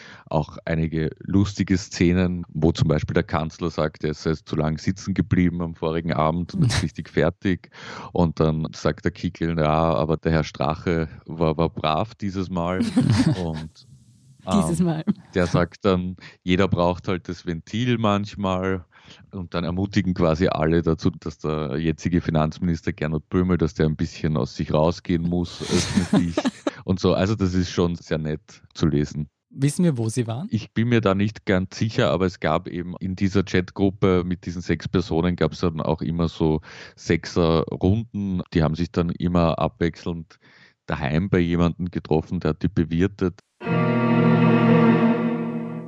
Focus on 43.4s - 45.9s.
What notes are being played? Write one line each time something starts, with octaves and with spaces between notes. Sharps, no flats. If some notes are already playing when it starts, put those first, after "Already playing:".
B2 E3 A#3